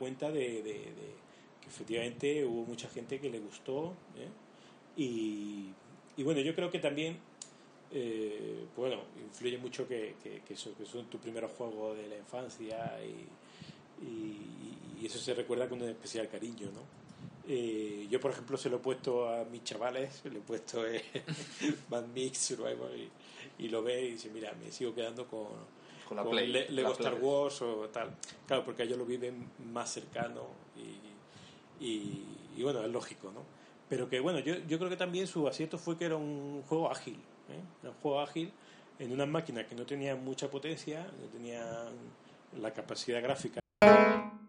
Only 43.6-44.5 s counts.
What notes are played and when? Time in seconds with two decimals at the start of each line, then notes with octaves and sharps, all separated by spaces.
43.82 G#3
43.87 A3
43.92 B3